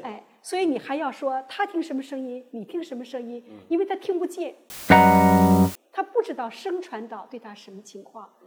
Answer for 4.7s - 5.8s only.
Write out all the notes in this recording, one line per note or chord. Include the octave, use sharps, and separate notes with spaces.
F#2 G3 B4 D#5 F#5 A#5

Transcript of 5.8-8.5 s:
他不知道声传导对他什么情况。